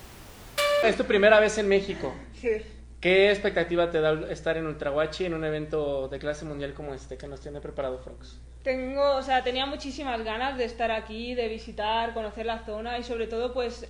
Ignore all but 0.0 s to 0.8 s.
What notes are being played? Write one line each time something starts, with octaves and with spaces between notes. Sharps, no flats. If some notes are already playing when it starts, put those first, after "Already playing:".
D5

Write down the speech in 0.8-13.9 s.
es tu primera vez en México. Sí. ¿Qué expectativa te da estar en Ultrahuachi en un evento de clase mundial como este que nos tiene preparado Frogs? Tengo, o sea, tenía muchísimas ganas de estar aquí, de visitar, conocer la zona y sobre todo, pues,